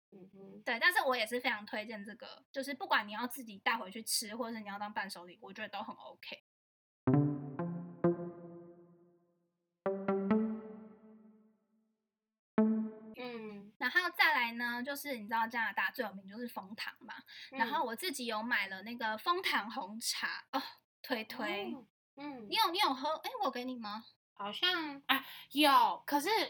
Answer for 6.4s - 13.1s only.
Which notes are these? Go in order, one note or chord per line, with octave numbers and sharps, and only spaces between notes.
C3
D3
F3
F3
G3
G3
A3
A3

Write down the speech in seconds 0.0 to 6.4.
嗯哼，对，但是我也是非常推荐这个，就是不管你要自己带回去吃，或者是你要当伴手礼，我觉得都很 OK。